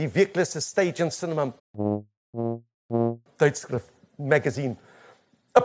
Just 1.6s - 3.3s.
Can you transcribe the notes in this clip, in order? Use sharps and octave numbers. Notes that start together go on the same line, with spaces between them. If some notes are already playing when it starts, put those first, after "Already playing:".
G#2
A#2
A#2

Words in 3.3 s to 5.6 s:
tydskrif magazine 'n